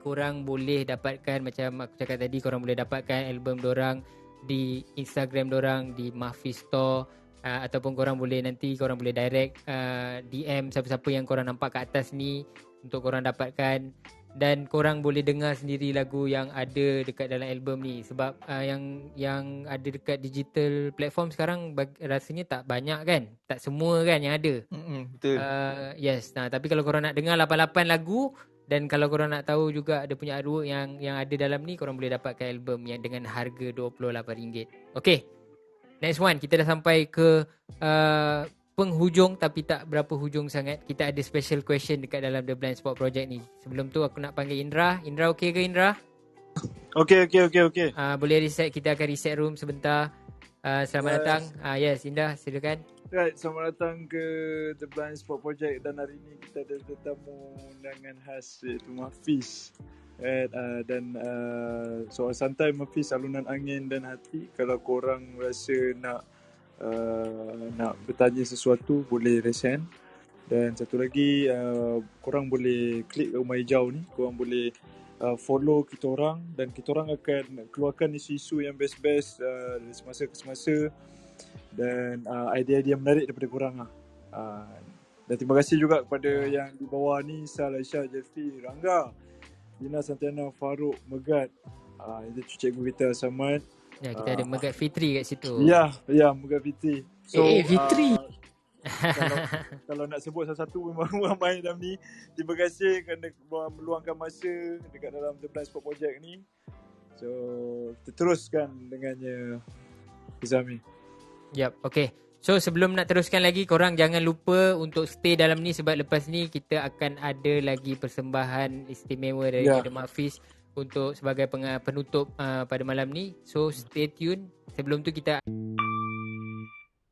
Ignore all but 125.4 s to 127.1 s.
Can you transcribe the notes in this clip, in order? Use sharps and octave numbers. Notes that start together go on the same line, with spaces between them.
A2
D6